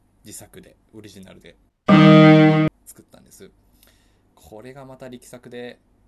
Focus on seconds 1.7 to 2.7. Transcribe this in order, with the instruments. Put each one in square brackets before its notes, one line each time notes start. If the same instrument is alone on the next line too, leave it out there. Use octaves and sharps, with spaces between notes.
[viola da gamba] D#3 [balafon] G3